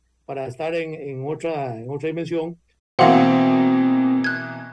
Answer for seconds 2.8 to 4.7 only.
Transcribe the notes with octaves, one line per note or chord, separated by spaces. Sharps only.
B2 E3 A#3 C4 F5 F#5 C6
F#6 G#6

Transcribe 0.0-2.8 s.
para estar en, en, otra, en otra dimensión,